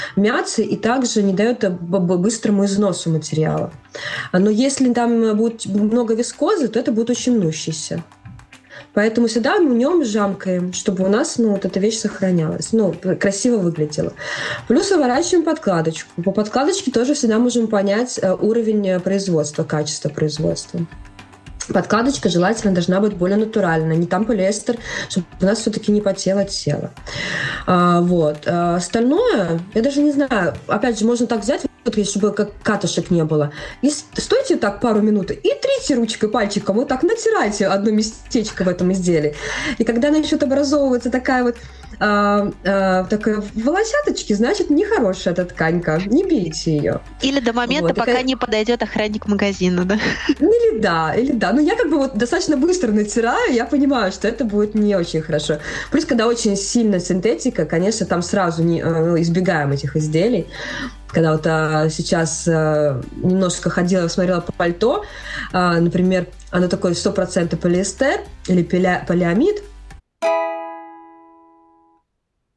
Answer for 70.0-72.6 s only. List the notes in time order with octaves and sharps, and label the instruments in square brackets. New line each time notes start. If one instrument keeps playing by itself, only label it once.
[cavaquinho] E4 G#4 B5